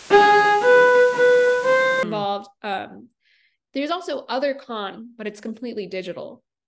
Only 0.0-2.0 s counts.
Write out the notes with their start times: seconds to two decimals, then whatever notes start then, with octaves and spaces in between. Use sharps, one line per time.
0.11 G#4
0.62 B4
1.14 B4
1.65 C5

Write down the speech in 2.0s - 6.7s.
involved. Mm. Um, there's also other con, but it's completely digital.